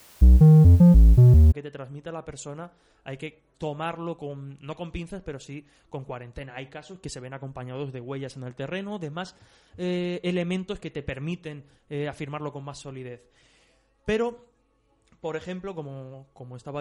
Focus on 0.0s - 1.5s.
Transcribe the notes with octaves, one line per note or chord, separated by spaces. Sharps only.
B1
D#3
F2
F3
A1
B2
D#2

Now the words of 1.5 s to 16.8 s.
que te transmita la persona, hay que tomarlo con, no con pinzas, pero sí con cuarentena. Hay casos que se ven acompañados de huellas en el terreno, de más eh, elementos que te permiten eh, afirmarlo con más solidez. Pero, por ejemplo, como, como estaba